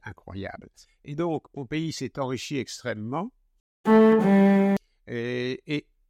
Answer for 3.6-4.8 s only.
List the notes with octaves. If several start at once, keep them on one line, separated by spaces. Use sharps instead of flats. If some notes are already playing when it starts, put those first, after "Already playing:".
A3
G3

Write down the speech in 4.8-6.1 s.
et, et